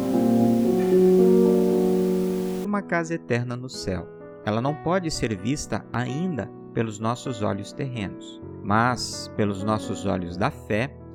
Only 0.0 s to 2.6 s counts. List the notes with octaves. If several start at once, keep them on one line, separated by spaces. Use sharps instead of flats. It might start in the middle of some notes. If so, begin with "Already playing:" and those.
Already playing: A#2 G3 C4
A#2
A#2
F#3
F#3
A#3
D4
F#3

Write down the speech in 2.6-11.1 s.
uma casa eterna no céu. Ela não pode ser vista ainda pelos nossos olhos terrenos, mas pelos nossos olhos da fé,